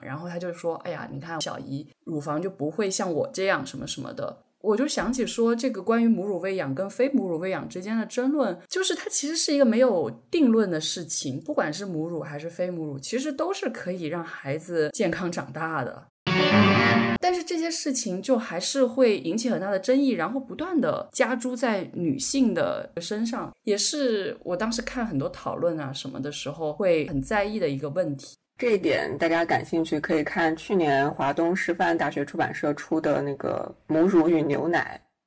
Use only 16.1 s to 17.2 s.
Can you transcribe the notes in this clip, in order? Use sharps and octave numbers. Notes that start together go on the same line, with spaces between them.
F#3
D4
G#2
G3
A#2